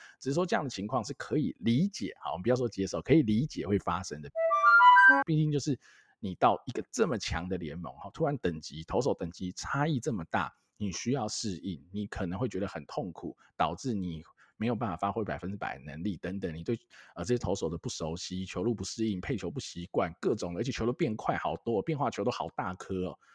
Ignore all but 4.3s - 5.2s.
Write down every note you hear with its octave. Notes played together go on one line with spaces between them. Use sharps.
E5
D6
F6
B5
G6
C#4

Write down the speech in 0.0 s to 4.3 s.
只是说这样的情况是可以理解哈，我们不要说接受，可以理解会发生的。